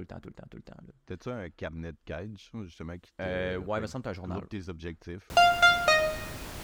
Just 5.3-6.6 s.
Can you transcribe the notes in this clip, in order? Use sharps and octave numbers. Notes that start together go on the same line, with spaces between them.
F5
F5
D#5